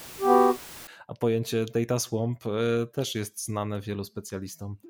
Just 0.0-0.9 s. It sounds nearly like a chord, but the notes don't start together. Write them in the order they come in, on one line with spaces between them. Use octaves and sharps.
G4 B3 F#4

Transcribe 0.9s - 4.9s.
a pojęcie data swamp e, też jest znane wielu specjalistom.